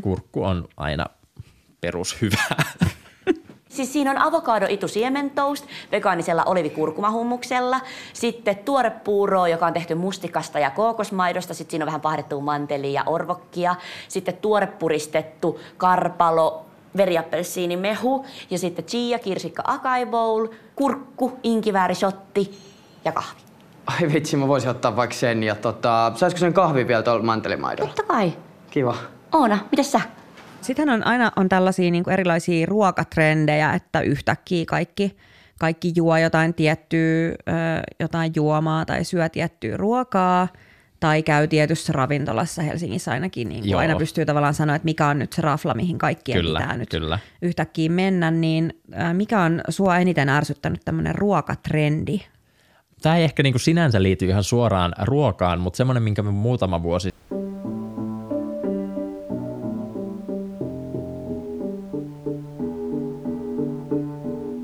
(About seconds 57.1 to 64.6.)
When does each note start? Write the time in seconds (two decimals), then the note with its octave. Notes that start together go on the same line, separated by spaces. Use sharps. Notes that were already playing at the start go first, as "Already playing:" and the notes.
57.31 G3
57.64 A2
57.97 A2
58.30 D4
58.64 G3
58.96 D4
59.30 B1
59.62 A2
59.95 G3
60.28 G3
60.61 F1
60.94 F1
61.27 E2
61.60 G3
61.93 D3
62.26 D3
62.59 E2
62.92 D3
63.25 E2
63.58 D3
63.91 D3
64.24 E2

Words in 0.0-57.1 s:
kurkku on aina perushyvää. Siis siinä on avokado itu siementoast vegaanisella olivikurkumahummuksella, sitten tuorepuuroa, joka on tehty mustikasta ja kookosmaidosta, sitten siinä on vähän pahdettua mantelia ja orvokkia, sitten tuorepuristettu karpalo, veriappelsiinimehu ja sitten chia, kirsikka, acai bowl, kurkku, inkiväärishotti ja kahvi. Ai vitsi, mä voisin ottaa vaikka sen ja tota, saisiko sen kahvi vielä tuolla mantelimaidolla? Totta kai. Kiva. Oona, mitäs sä? Sitten on aina on tällaisia niin kuin erilaisia ruokatrendejä, että yhtäkkiä kaikki, kaikki juo jotain tiettyä ö, jotain juomaa tai syö tiettyä ruokaa tai käy tietyssä ravintolassa Helsingissä ainakin, niin kuin aina pystyy tavallaan sanoa, että mikä on nyt se rafla, mihin kaikkien Kyllä, pitää nyt kyllä. yhtäkkiä mennä, niin mikä on sua eniten ärsyttänyt tämmöinen ruokatrendi? Tämä ei ehkä niinku sinänsä liity ihan suoraan ruokaan, mutta semmoinen, minkä mä muutama vuosi